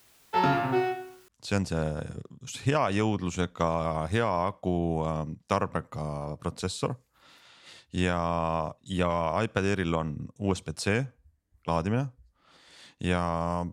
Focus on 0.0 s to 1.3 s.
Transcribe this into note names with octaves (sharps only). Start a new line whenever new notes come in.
F#3 A4
C#3
A#2
C3
F#4